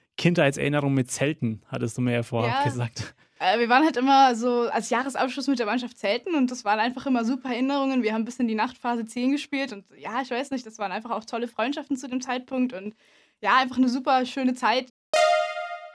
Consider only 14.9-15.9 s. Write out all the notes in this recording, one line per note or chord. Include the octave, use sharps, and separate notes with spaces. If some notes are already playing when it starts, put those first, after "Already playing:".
D#5 F5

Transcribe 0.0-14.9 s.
Kindheitserinnerung mit Zelten, hattest du mir ja vorher ja, gesagt. Äh, wir waren halt immer so als Jahresabschluss mit der Mannschaft Zelten und das waren einfach immer super Erinnerungen. Wir haben bis in die Nachtphase 10 gespielt und ja, ich weiß nicht, das waren einfach auch tolle Freundschaften zu dem Zeitpunkt und ja, einfach eine super schöne Zeit.